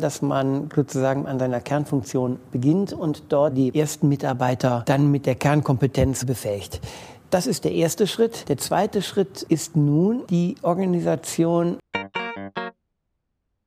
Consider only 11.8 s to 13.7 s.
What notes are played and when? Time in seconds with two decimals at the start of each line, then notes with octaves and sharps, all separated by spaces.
11.95 G2 A#4
12.15 F#3 A#3 A#4
12.36 G2
12.57 F#3 A#3